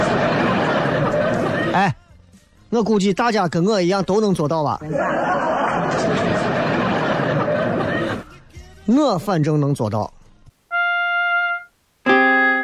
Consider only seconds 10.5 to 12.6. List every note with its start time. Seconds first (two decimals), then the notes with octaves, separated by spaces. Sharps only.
10.73 F5
12.06 C4 G4 G#4